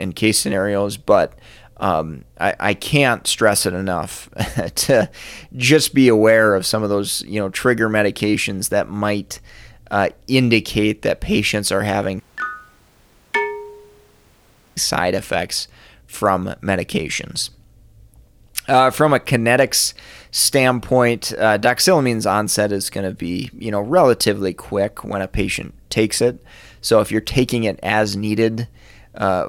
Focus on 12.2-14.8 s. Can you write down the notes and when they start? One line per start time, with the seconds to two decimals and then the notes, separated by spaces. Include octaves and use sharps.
12.38 D#6 F#6 A6
13.34 G#4 A#5 A6 C#7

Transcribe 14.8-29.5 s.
side effects from medications. Uh, from a kinetics standpoint, uh, doxylamine's onset is going to be, you know, relatively quick when a patient takes it. So if you're taking it as needed uh,